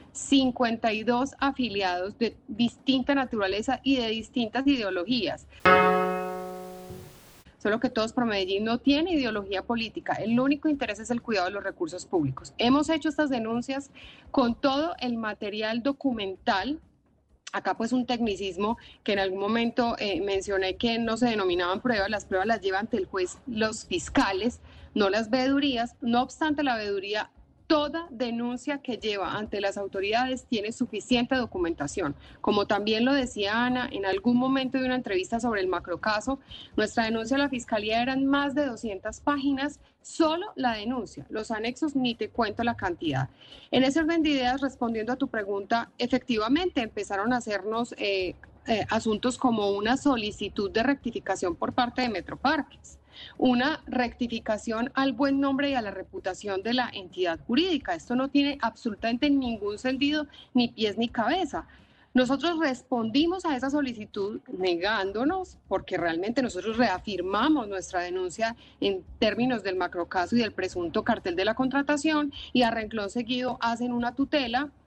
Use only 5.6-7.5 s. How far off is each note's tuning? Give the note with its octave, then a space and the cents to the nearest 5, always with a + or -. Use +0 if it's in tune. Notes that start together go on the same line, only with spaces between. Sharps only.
F#3 -15 G#4 +35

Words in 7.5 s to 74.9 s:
Solo que todos por Medellín no tiene ideología política. El único interés es el cuidado de los recursos públicos. Hemos hecho estas denuncias con todo el material documental Acá pues un tecnicismo que en algún momento eh, mencioné que no se denominaban pruebas, las pruebas las llevan ante el juez los fiscales, no las veedurías, no obstante la veeduría toda denuncia que lleva ante las autoridades tiene suficiente documentación. Como también lo decía Ana en algún momento de una entrevista sobre el macrocaso, nuestra denuncia a la Fiscalía eran más de 200 páginas, solo la denuncia, los anexos ni te cuento la cantidad. En ese orden de ideas, respondiendo a tu pregunta, efectivamente empezaron a hacernos eh, eh, asuntos como una solicitud de rectificación por parte de Metroparques una rectificación al buen nombre y a la reputación de la entidad jurídica. Esto no tiene absolutamente ningún sentido, ni pies ni cabeza. Nosotros respondimos a esa solicitud negándonos, porque realmente nosotros reafirmamos nuestra denuncia en términos del macrocaso y del presunto cartel de la contratación, y a renglón seguido hacen una tutela